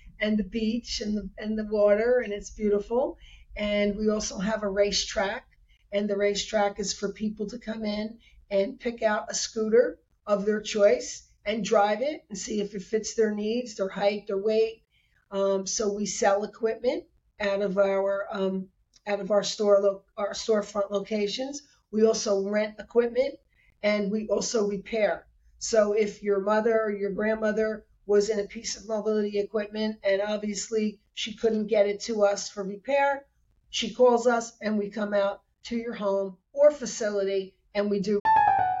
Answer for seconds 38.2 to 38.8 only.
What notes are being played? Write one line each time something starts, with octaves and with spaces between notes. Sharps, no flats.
A5
G#5
G5
F#5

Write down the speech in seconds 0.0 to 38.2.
and the beach and the and the water and it's beautiful and we also have a racetrack and the racetrack is for people to come in and pick out a scooter of their choice and drive it and see if it fits their needs, their height, their weight. Um, so we sell equipment out of our um, out of our store lo- our storefront locations. We also rent equipment and we also repair. So if your mother or your grandmother was in a piece of mobility equipment and obviously she couldn't get it to us for repair, she calls us and we come out to your home or facility and we do